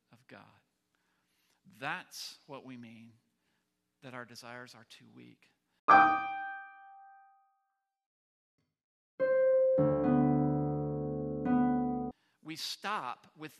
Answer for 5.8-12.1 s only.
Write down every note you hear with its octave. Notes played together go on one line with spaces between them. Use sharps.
G5 D6 D#6
C5
D2
B3
B3